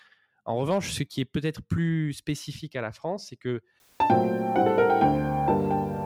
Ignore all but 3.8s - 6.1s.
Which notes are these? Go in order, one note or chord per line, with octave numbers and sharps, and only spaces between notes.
A5
A#2 F#3 A3 C4 G5
A2 G3 C4 F#5
A4
A#4
G5
D2 D3 A3 C4 G5
G2 D3 G3 A#3 A5
G5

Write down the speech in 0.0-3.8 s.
En revanche, ce qui est peut-être plus spécifique à la France, c'est que